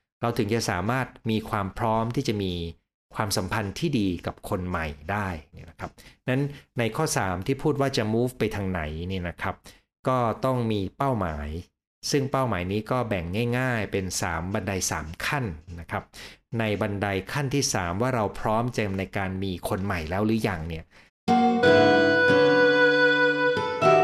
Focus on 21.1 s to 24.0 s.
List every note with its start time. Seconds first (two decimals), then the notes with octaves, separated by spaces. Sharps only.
21.28 A#3 F#4 C5
21.63 G#2 D3 E4 B4
22.28 D3 C#4
23.57 A4
23.82 D#3 F#4 G4 E5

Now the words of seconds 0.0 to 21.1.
เราถึงจะสามารถมีความพร้อมที่จะมีความสัมพันธ์ที่ดีกับคนใหม่ได้นี่นะครับนั้น ในข้อ 3 ที่พูดว่าจะ move ไปทางไหนนี่นะครับ ก็ต้องมีเป้าหมายซึ่งเป้าหมายนี้ก็แบ่ง ง่ายๆ เป็น 3 บันได 3 ขั้น นะครับ ในบันไดขั้นที่ 3 ว่าเราพร้อมจะในการมีคนใหม่แล้วหรือยังเนี่ย